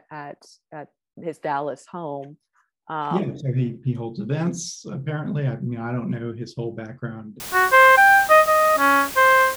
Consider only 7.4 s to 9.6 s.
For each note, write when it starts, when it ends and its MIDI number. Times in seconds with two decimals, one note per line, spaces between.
7.53 7.66 66
7.72 7.96 72
7.97 8.21 79
8.30 8.41 75
8.48 8.74 75
8.78 9.03 61
9.16 9.49 72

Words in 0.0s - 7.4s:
at at his Dallas home. Um, yeah, so he he holds events. Apparently, I mean, I don't know his whole background